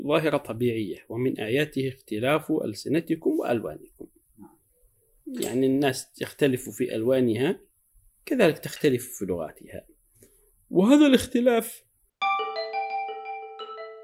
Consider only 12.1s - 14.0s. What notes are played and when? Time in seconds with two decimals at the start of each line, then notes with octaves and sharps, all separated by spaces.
12.22 G5 D6
12.39 A4
12.56 E5
12.73 G5
12.90 G5
13.08 A4
13.25 G5
13.42 A4
13.59 A4 E6
13.78 E5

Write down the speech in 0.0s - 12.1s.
ظاهرة طبيعية ومن آياته اختلاف ألسنتكم وألوانكم. يعني الناس تختلف في ألوانها كذلك تختلف في لغاتها. وهذا الاختلاف